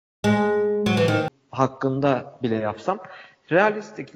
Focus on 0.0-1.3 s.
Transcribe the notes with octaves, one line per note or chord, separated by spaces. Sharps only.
G#3
F#3
E3
D#3